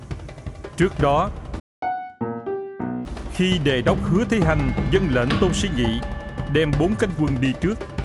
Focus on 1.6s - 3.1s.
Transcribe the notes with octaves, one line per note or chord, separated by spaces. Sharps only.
F#5
A#2
G4
B1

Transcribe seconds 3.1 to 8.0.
khi đề đốc hứa Thế Hành dân lệnh Tôn Sĩ Nhị đem bốn cánh quân đi trước,